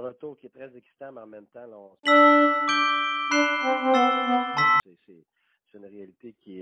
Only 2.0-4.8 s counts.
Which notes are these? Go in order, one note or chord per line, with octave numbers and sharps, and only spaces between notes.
D4 E6 B6 F#7
D6 G6 D7 G7
D4 B5 F#6 C7 E7 G7
C4
C4
B3 E6 A6 C7 E7 G7
B3
D3 A5 C6 E6 B6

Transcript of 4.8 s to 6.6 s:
c'est, une réalité qui